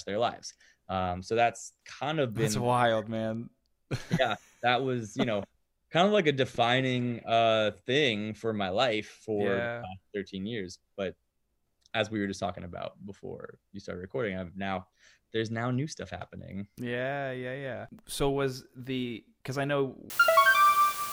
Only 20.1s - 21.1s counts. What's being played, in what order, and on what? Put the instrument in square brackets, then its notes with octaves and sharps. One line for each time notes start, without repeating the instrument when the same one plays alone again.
[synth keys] F6
E5
C#6
G6
D6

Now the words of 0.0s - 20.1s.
of their lives. Um, so that's kind of been That's wild, man. yeah, that was you know kind of like a defining uh, thing for my life for Yeah. uh, 13 years. But as we were just talking about before you started recording, I've now there's now new stuff happening. Yeah, yeah, yeah. So was the because I know